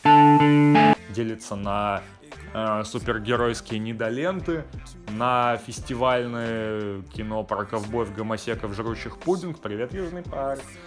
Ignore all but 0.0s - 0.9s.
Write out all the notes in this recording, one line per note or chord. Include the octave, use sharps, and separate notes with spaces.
D3 A5
D3
A3 G#5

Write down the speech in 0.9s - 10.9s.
делится на э, супергеройские недоленты, на фестивальное кино про ковбоев, гомосеков, жрущих пудинг, привет, Южный парк,